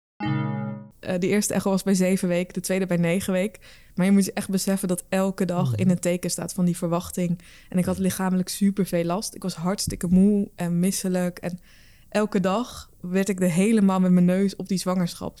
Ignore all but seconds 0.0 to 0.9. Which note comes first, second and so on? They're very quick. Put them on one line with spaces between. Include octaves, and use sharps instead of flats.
G#3 D#4 A#2 C#3